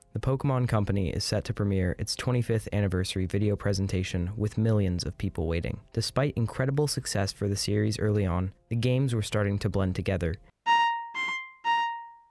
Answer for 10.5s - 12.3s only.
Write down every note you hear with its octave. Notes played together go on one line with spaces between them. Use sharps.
A#5
C6
A#5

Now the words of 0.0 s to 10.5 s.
The Pokemon Company is set to premiere its 25th anniversary video presentation with millions of people waiting. Despite incredible success for the series early on, the games were starting to blend together,